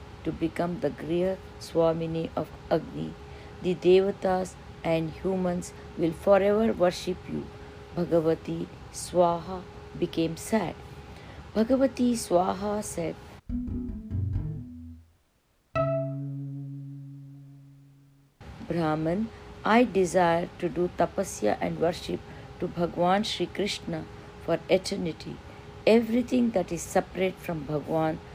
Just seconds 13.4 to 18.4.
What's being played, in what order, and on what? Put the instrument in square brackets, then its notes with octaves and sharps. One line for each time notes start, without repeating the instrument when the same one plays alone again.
[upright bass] B3
F#2 B3
A3
F#2 A#2
A2 D#3
E2
[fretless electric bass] C#3 [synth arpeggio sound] E5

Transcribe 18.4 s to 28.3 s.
Brahman, I desire to do tapasya and worship to Bhagwan Sri Krishna for eternity. Everything that is separate from Bhagwan